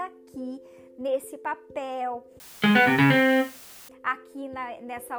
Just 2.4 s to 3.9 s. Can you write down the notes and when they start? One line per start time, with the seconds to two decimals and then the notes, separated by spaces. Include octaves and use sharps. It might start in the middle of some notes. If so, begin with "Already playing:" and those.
2.64 G#3
2.75 B3
2.87 C3
2.99 C#3
3.10 C4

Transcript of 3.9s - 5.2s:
aqui na, nessa